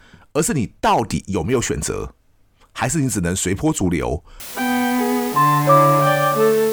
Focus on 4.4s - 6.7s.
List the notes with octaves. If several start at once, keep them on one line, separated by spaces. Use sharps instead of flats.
B3 G5
G#4
D3 A5 C6
E4 C#5 D6
D5 G5
A3 A4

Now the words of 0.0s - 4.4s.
而是你到底有没有选择，还是你只能随波逐流，